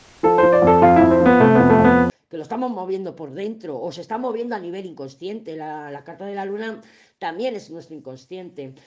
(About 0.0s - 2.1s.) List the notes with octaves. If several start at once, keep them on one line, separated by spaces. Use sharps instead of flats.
F3 A4
F3 C5
D5
F2 A4
F2 F4
E4
F2
C4
F3 B3
C3 A3
F2 B3
A3
F2
B3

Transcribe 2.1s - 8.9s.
que lo estamos moviendo por dentro o se está moviendo a nivel inconsciente. La, carta de la luna también es nuestro inconsciente.